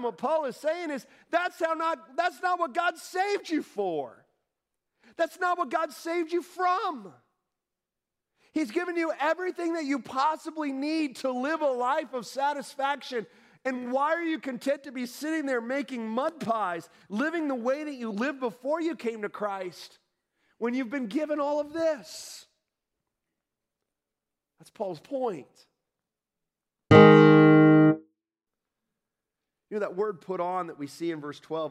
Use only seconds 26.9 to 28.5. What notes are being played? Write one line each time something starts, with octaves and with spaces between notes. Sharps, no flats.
D#3 G#3